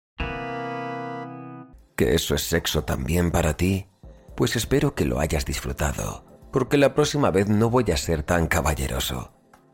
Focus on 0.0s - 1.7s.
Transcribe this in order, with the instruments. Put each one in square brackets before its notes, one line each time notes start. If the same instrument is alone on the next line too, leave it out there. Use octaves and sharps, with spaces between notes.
[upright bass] C3 [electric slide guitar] E3 B3 [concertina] A#3 B5